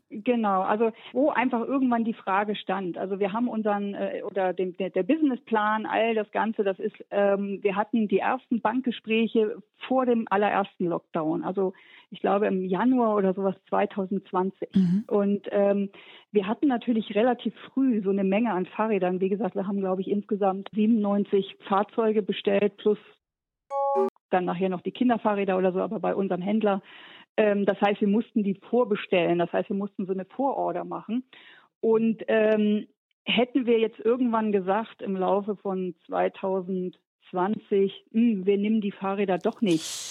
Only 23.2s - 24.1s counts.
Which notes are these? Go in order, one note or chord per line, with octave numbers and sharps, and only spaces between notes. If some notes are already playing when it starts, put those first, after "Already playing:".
C#5 G#5 C#6
A#3 G4 D6